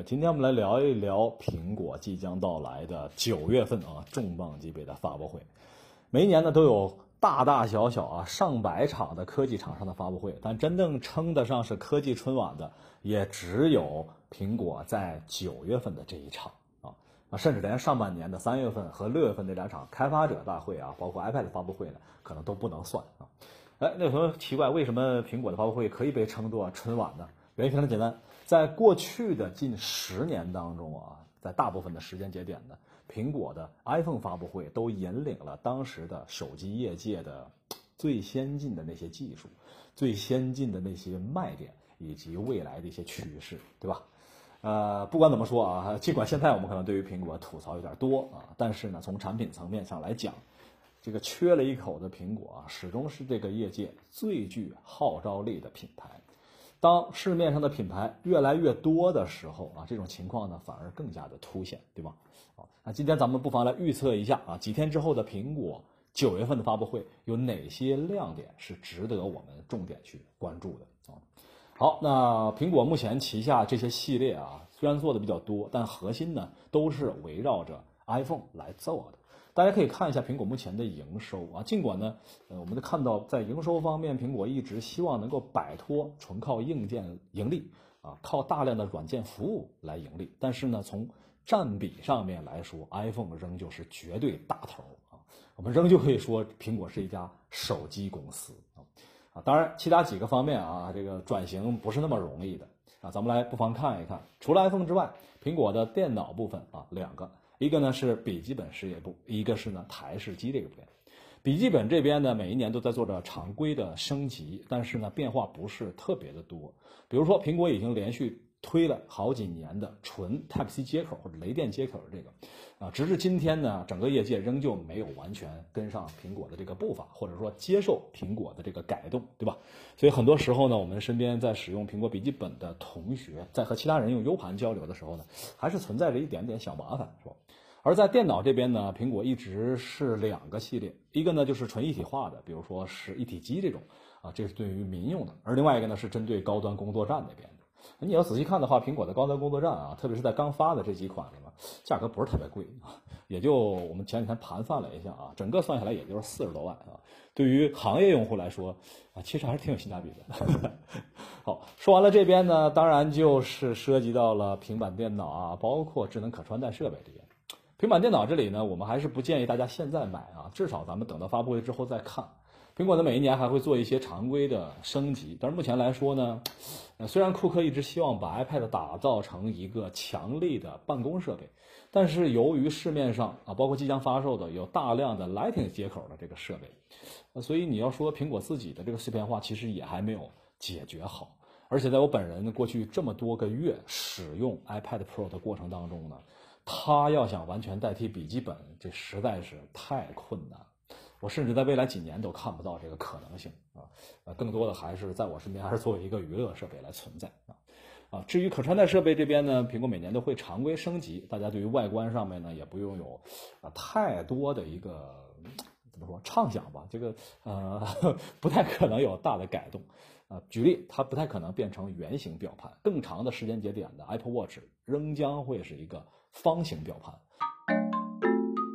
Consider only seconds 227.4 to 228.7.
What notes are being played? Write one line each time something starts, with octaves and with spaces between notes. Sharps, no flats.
A#5 D6 D#6
F#3 A3 D4 C#5 D#5
C6
A3 C4 F4 F#4 A4
D#6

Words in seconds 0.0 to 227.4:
今天我们来聊一聊苹果即将到来的九月份啊重磅级别的发布会。每一年呢都有大大小小啊上百场的科技厂商的发布会，但真正称得上是科技春晚的，也只有苹果在九月份的这一场啊 啊，甚至连上半年的三月份和六月份那两场开发者大会啊，包括 iPad 发布会呢，可能都不能算啊。哎，那有什么奇怪？为什么苹果的发布会可以被称作春晚呢？原因非常简单，在过去的近十年当中啊，在大部分的时间节点呢，苹果的 iPhone 发布会都引领了当时的手机业界的 最先进的那些技术、最先进的那些卖点以及未来的一些趋势，对吧？呃，不管怎么说啊，尽管现在我们可能对于苹果吐槽有点多啊，但是呢，从产品层面上来讲，这个缺了一口的苹果啊，始终是这个业界最具号召力的品牌。当市面上的品牌越来越多的时候啊，这种情况呢反而更加的凸显，对吧？好，那今天咱们不妨来预测一下啊，几天之后的苹果九月份的发布会有哪些亮点是值得我们重点去关注的啊？好，那苹果目前旗下这些系列啊，虽然做的比较多，但核心呢都是围绕着 iPhone 来做的。大家可以看一下苹果目前的营收。啊，尽管呢，呃，我们都看到在营收方面，苹果一直希望能够摆脱纯靠硬件盈利啊，靠大量的软件服务来盈利，但是呢，从 占比上面来说，iPhone 仍旧是绝对大头啊，我们仍旧可以说苹果是一家手机公司。啊啊，当然其他几个方面啊，这个转型不是那么容易的。啊，咱们来不妨看一看，除了 iPhone 之外，苹果的电脑部分啊，两个。一个呢是笔记本事业部，一个是呢台式机这个部分。笔记本这边呢，每一年都在做着常规的升级，但是呢变化不是特别的多。比如说，苹果已经连续。推了好几年的纯 Type C 接口或者雷电接口的这个，啊，直至今天呢，整个业界仍旧没有完全跟上苹果的这个步伐，或者说接受苹果的这个改动，对吧？所以很多时候呢，我们身边在使用苹果笔记本的同学，在和其他人用 U 盘交流的时候呢，还是存在着一点点小麻烦，是吧？而在电脑这边呢，苹果一直是两个系列，一个呢就是纯一体化的，比如说是一体机这种，啊，这是对于民用的；而另外一个呢是针对高端工作站那边的。你要仔细看的话，苹果的高端工作站啊，特别是在刚发的这几款里面，价格不是特别贵啊，也就我们前几天盘算了一下啊，整个算下来也就是四十多万啊。对于行业用户来说啊，其实还是挺有性价比的。好，说完了这边呢，当然就是涉及到了平板电脑啊，包括智能可穿戴设备这边。平板电脑这里呢，我们还是不建议大家现在买啊，至少咱们等到发布会之后再看。苹果呢，每一年还会做一些常规的升级，但是目前来说呢，呃，虽然库克一直希望把 iPad 打造成一个强力的办公设备，但是由于市面上啊，包括即将发售的有大量的 Lightning 接口的这个设备，所以你要说苹果自己的这个碎片化，其实也还没有解决好。而且在我本人过去这么多个月使用 iPad Pro 的过程当中呢，它要想完全代替笔记本，这实在是太困难。我甚至在未来几年都看不到这个可能性啊，呃，更多的还是在我身边还是作为一个娱乐设备来存在啊，啊，至于可穿戴设备这边呢，苹果每年都会常规升级，大家对于外观上面呢也不用有啊太多的一个么说畅想吧，这个呃不太可能有大的改动 啊，举例，它不太可能变成圆形表盘，更长的时间节点的 Apple Watch 仍将会是一个方形表盘